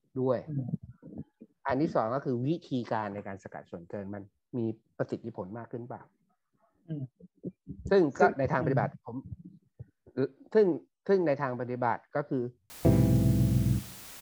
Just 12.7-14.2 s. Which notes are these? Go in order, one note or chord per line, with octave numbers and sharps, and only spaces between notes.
B1 G#2 C3 E3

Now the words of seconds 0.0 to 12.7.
ด้วยอืมอันที่สองก็คือวิธีการในการสกัดส่วนเกินมันมีประสิทธิผลมากขึ้นเปล่าอืมซึ่งก็ซึ่งในทางปฏิบัติผมเอ่อซึ่งซึ่งในทางปฏิบัติก็คือ